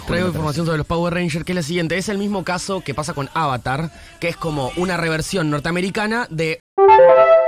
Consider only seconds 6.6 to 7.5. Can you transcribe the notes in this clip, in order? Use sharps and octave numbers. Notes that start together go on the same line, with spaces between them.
G4
A5
C5
E5